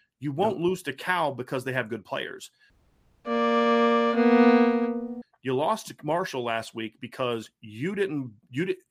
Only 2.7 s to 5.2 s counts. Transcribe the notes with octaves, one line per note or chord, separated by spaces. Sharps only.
A#3 D5
A#3 B3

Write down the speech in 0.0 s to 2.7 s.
You won't no. lose to Cal because they have good players.